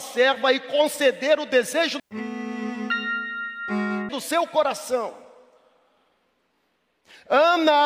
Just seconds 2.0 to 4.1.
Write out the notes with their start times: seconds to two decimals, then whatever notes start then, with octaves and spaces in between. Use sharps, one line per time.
2.11 A3 B3
2.90 F6 A#6
3.68 G#3 F#4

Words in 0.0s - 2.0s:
serva e conceder o desejo